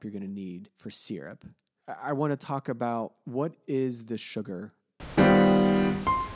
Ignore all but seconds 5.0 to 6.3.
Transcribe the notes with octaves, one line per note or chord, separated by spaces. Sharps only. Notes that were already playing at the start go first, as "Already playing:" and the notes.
D#3 G3 B3 F4 C5 D5
C6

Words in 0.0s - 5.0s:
you're going to need for syrup. I, I want to talk about what is the sugar